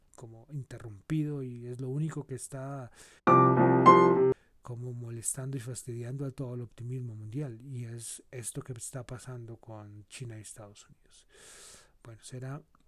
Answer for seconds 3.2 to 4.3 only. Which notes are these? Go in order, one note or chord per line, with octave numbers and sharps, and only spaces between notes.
C2 C3 F3 C4 D6
C2 C3 F3 C4
C2 C3 F3 C4 C6
C3